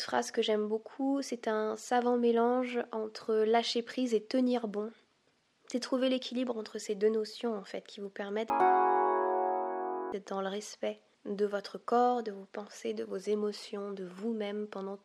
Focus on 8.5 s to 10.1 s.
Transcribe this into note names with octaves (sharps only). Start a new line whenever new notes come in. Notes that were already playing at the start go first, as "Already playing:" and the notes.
Already playing: A#3 C#4 E4 G#4 G#5
F#4 F#5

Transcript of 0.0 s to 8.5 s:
phrase que j'aime beaucoup, c'est un savant mélange entre lâcher prise et tenir bon. C'est trouver l'équilibre entre ces deux notions en fait qui vous permettent